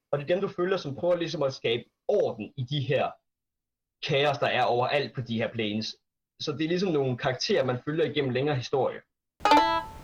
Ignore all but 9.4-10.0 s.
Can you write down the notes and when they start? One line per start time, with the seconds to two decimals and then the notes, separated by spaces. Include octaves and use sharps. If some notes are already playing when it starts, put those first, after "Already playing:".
9.45 G#4
9.51 D4
9.57 E4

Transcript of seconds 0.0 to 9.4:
Og det er dem, du følger, som prøver ligesom at skabe orden i de her kaos, der er overalt på de her planes. Så det er ligesom nogle karakterer, man følger igennem længere historie.